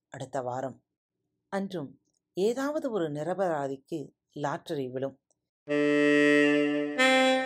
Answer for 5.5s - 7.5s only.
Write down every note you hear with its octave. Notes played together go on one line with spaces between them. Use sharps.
D3
C4